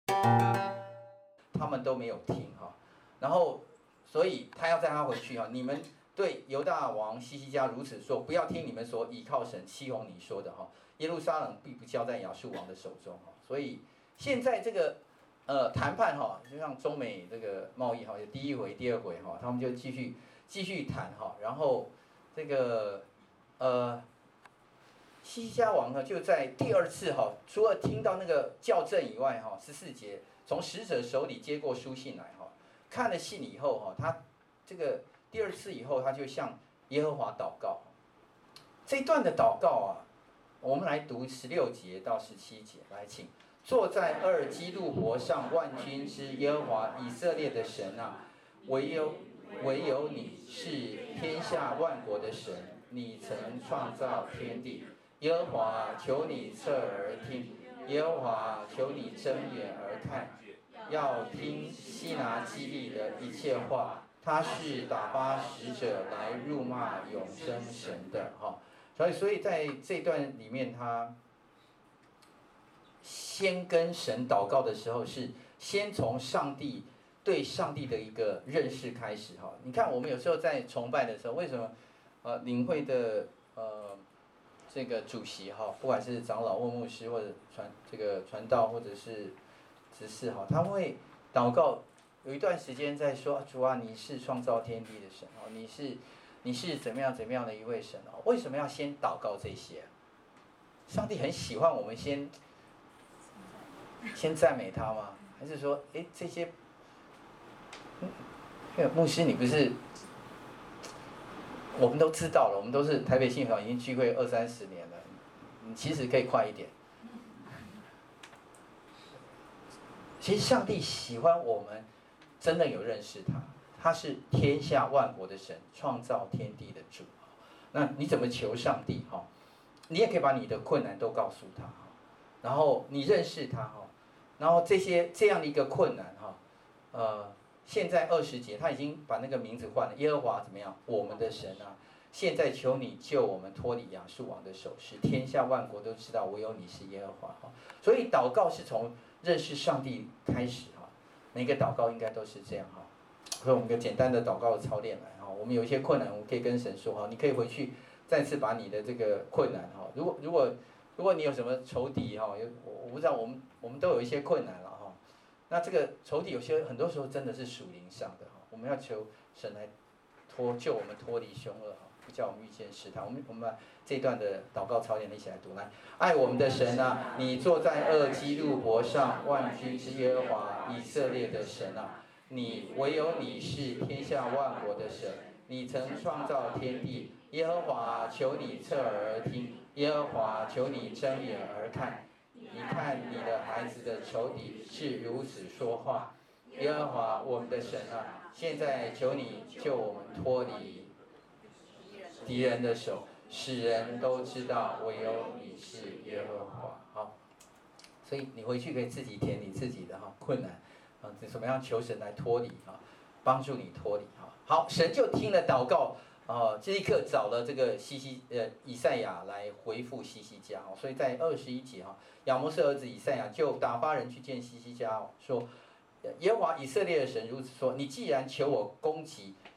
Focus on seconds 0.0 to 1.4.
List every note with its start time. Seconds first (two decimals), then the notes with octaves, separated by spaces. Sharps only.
0.08 G3
0.23 A#2
0.39 G3
0.54 G3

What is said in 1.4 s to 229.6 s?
他们都没有听哈，然后所以他要带他回去哈， 你们。对犹大王西西家如此说，不要听你们所倚靠神欺哄你说的哈，耶路撒冷必不交在亚述王的手中哈。所以现在这个呃谈判哈，就像中美这个贸易哈，有第一回、第二回哈，他们就继续继续谈哈。然后这个呃希西家王呢，就在第二次哈，除了听到那个校正以外哈，十四节从使者手里接过书信来哈，看了信以后哈，他这个。第二次以后，他就向耶和华祷告。这一段的祷告啊，我们来读十六节到十七节，来请坐在二基路伯上万军之耶和华以色列的神啊，唯有唯有你是天下万国的神，你曾创造天地。耶和华，求你侧耳听；耶和华，求你睁眼而看，要听西拿基立的一切话。他是打发使者来辱骂永生神的。哈，所以所以在这段里面，他先跟神祷告的时候，是先从上帝对上帝的一个认识开始。哈。你看我们有时候在崇拜的时候，为什么呃领会的呃这个主席哈，不管是长老或牧师或者传这个传道或者是执事哈，他会祷告。有一段时间在说主啊，你是创造天地的神哦，你是你是怎么样怎么样的一位神哦？为什么要先祷告这些？上帝很喜欢我们先先赞美他吗？还是说，哎，这些牧师你不是？我们都知道了，我们都是台北信徒，已经聚会二三十年了，你其实可以快一点。其实上帝喜欢我们。真的有认识他，他是天下万国的神，创造天地的主。那你怎么求上帝？哈，你也可以把你的困难都告诉他，然后你认识他，哈，然后这些这样的一个困难，哈，呃，现在二十节他已经把那个名字换了，耶和华怎么样？我们的神啊，现在求你救我们脱离亚述王的手，使天下万国都知道唯有你是耶和华。哈，所以祷告是从认识上帝开始哈。每个祷告应该都是这样哈，所以我们一个简单的祷告操练来哈。我们有一些困难，我们可以跟神说哈，你可以回去再次把你的这个困难哈。如果如果如果你有什么仇敌哈，有我我不知道，我们我们都有一些困难了。那这个仇敌有些很多时候真的是属灵上的哈，我们要求神来脱救我们脱离凶恶哈。不叫我们遇见试探，我们我们把这段的祷告操练一起来读来。爱我们的神啊，你坐在二基路伯上，万军之耶和华以色列的神啊，你唯有你是天下万国的神，你曾创造天地。耶和华，求你侧耳而听，耶和华，求你睁眼而看，你看你的孩子的仇敌是如此说话。耶和华我们的神啊，现在求你救我们脱离敌人的手，使人都知道唯有你是耶和华。好，所以你回去可以自己填你自己的哈困难啊，怎么样求神来脱离啊，帮助你脱离哈。好，神就听了祷告。哦，这一刻找了这个西西呃以赛亚来回复西西家哦，所以在二十一节哈，亚摩斯儿子以赛亚就打发人去见西西家哦，说耶华以色列的神如此说：你既然求我攻击